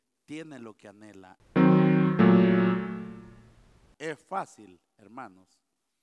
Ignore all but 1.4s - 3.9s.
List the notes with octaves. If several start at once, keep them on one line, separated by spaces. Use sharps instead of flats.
D#3 F#3 C4
A#2 F#3 A3